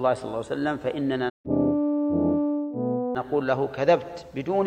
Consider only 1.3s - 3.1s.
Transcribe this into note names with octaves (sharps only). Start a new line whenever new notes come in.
E2 C3 G#3 D4
F2 E3 G#3
B2 A3 B3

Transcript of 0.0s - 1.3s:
الله صلى الله عليه وسلم فإننا